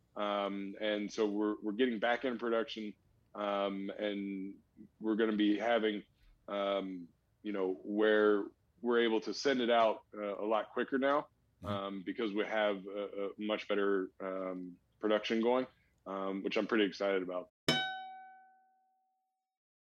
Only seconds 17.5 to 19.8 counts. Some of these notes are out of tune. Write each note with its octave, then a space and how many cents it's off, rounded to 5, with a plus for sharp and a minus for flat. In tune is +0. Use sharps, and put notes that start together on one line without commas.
F#5 +40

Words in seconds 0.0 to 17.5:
um, and so we're we're getting back in production, um, and we're going to be having um, you know where we're able to send it out uh, a lot quicker now um, because we have a, a much better um, production going, um, which I'm pretty excited about.